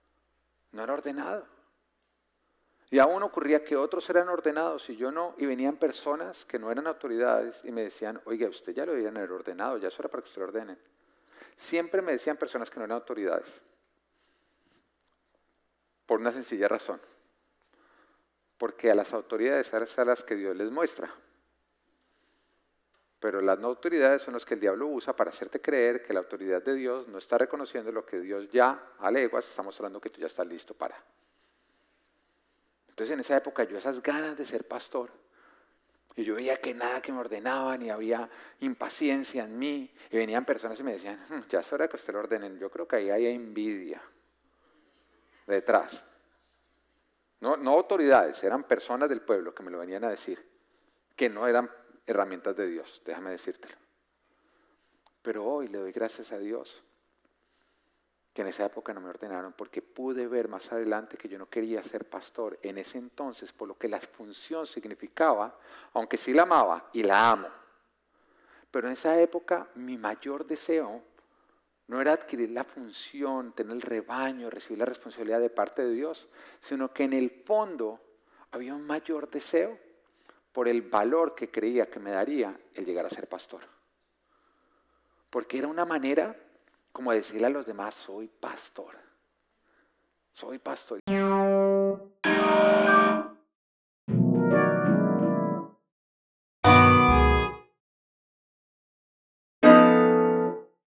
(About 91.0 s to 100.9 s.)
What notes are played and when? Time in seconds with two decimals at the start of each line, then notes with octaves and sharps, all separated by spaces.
91.07 G3
92.25 G3 A3 D#4 G#6
92.87 D6 G6
94.08 B2 D#3 F3 F#3 A3
94.35 A#4
94.51 D#4 F#4 C#5 D5
94.85 D#3 F#3 G#3 A#3 C#4 E4
95.19 E4 D5
96.64 G2 B2 D#3 F#3 B3 F#5 D6
97.08 C#2 G#4
99.63 F3 B3 C#4 D#4 A4